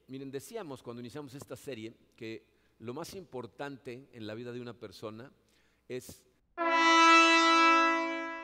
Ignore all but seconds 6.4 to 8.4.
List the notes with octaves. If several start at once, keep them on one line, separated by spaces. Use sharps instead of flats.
C#4 E4